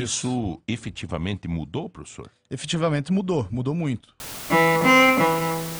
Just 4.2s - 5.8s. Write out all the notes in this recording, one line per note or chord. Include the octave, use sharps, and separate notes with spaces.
E3
C4
E3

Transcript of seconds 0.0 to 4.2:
Isso efetivamente mudou, professor? Efetivamente mudou, mudou muito.